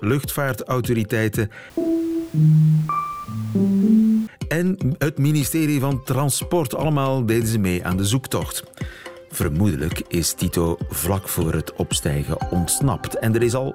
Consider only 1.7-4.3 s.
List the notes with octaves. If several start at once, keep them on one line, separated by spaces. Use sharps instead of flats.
E4
D#3
D6
A2
G3
A3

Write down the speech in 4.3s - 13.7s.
en het ministerie van Transport, allemaal deden ze mee aan de zoektocht. Vermoedelijk is Tito vlak voor het opstijgen ontsnapt. En er is al